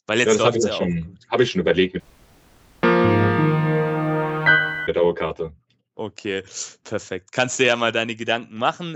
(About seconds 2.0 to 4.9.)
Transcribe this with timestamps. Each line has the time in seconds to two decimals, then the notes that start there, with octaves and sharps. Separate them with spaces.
2.83 F3 A#3
3.04 G#2
3.38 D#3
4.46 F#6 G6 B6